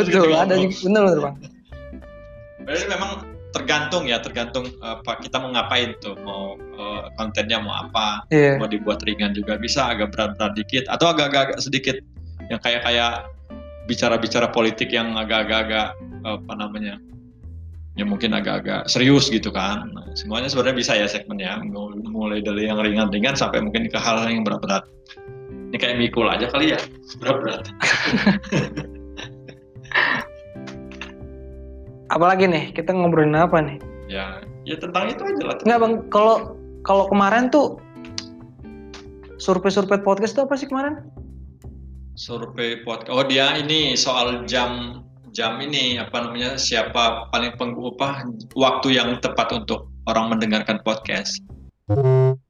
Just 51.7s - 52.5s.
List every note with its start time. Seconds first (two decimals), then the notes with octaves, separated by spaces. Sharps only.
51.89 G#2
51.96 C#3
52.02 C3